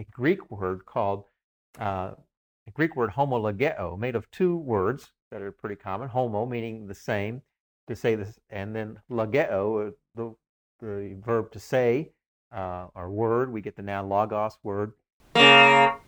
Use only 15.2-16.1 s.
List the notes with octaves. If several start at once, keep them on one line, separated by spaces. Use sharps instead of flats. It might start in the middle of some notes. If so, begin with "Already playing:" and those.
C#3 A#3